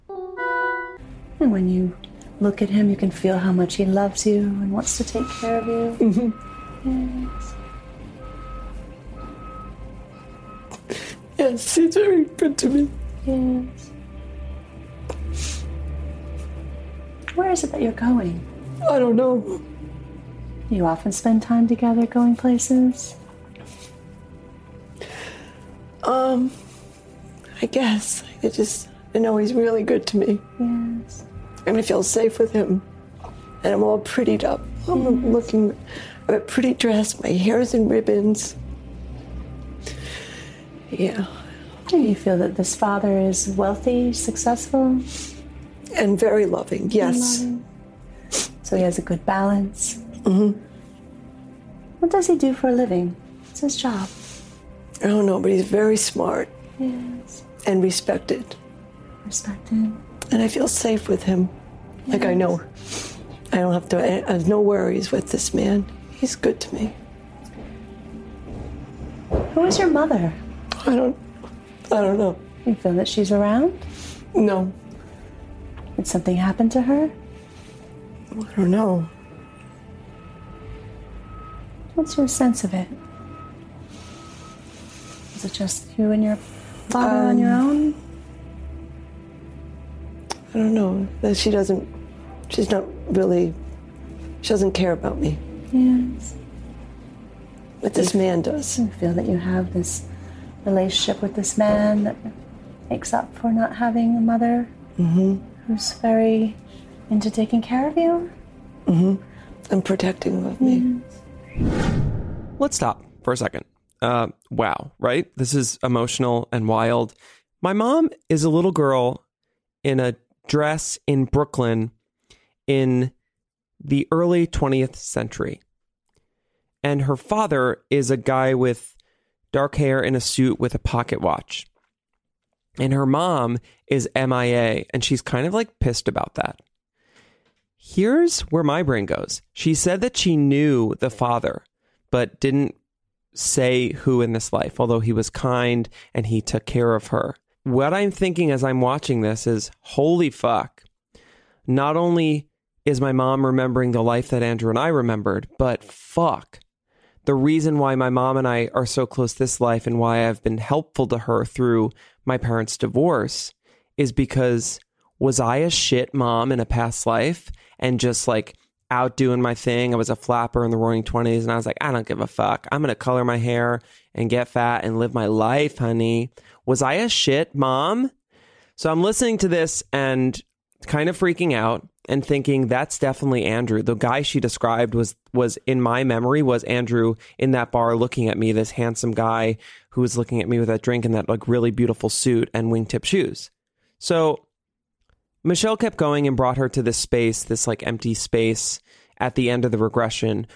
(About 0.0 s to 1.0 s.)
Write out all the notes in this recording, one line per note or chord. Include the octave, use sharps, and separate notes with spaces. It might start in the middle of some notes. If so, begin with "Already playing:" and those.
G4
F#4
F4 B4
F#4